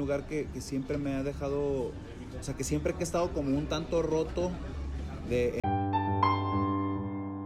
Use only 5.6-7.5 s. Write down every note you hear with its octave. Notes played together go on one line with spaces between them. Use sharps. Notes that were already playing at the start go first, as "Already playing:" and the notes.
G2 G5
A5
G2
C6
G2
G2